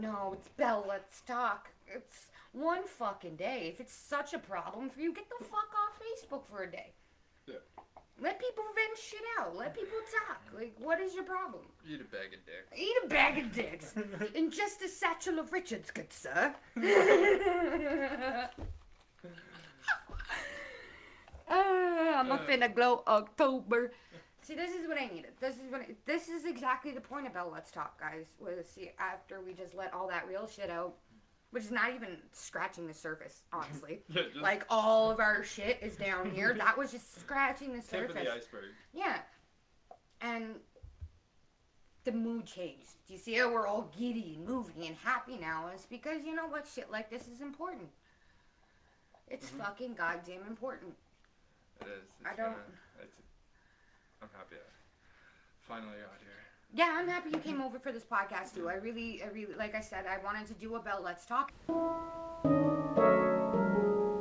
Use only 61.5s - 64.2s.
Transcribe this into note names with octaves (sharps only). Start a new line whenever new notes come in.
E4
D#3 C#4 D4 D#5
D5
F#3 A3 A#4 C#5 D#5 E5
F3 G3 A#4
G#4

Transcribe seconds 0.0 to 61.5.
no, it's Bell. Let's talk. It's one fucking day. If it's such a problem for you, get the fuck off Facebook for a day. Yeah. Let people vent shit out. Let people talk. Like, what is your problem? Eat a bag of dicks. Eat a bag of dicks. and just a satchel of Richards, good sir. Ah, I'm a finna glow October. See, this is what I needed. This is what. I, this is exactly the point about Let's Talk, guys. Was see after we just let all that real shit out, which is not even scratching the surface, honestly. Yeah, just like all of our shit is down here. That was just scratching the surface. tip of the iceberg. Yeah. And the mood changed. Do you see how we're all giddy and moving and happy now? It's because you know what? Shit like this is important. It's Mhm. fucking goddamn important. It is. It's I don't- Kinda, it's, I'm happy I finally got here. Yeah, I'm happy you came over for this podcast too. I really, I really, like I said, I wanted to do a Bell Let's Talk